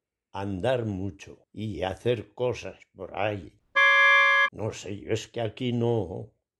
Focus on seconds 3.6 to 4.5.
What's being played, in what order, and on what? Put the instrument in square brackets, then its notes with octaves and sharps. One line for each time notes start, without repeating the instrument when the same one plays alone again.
[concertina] C#5 C6 D6